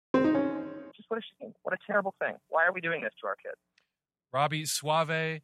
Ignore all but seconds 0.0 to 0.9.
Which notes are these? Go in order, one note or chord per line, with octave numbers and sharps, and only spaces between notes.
C4
D#4
C#4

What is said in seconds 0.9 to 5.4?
just what a shame. What a terrible thing. Why are we doing this to our kids? Robby Soave,